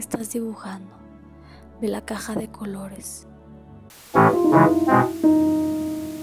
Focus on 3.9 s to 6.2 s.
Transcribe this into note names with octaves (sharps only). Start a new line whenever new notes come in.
A2 E3 A3 C#4 G4
F4
D#4
C#3 E3 G#3 E4
B2 G#3 C4
D#4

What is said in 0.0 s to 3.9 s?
estás dibujando. Ve la caja de colores.